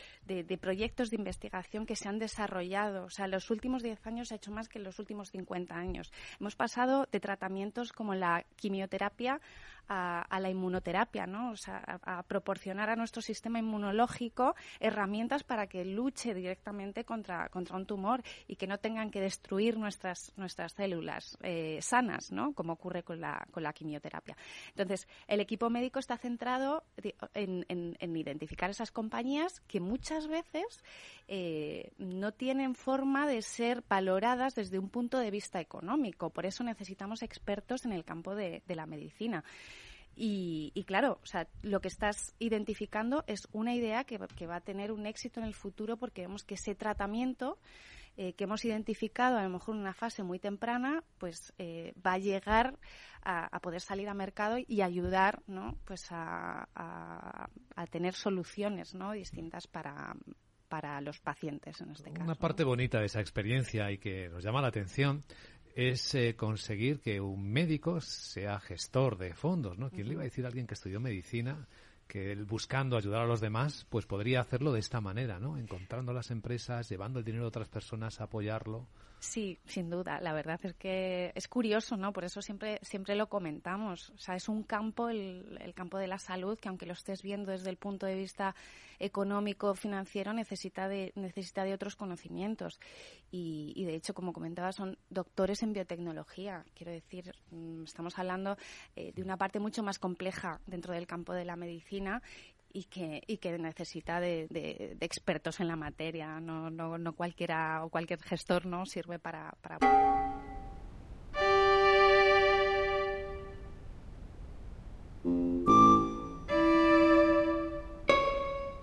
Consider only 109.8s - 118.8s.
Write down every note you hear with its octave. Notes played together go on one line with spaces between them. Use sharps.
C#4 G#4 E5 G5
G4 D5
F2
A1 D6
E4 D5
C#5